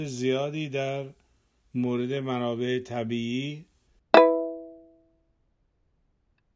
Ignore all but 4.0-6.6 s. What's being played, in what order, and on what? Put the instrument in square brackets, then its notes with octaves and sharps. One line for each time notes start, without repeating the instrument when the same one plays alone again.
[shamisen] E4 B4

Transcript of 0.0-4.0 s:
زیادی در مورد منابع طبیعی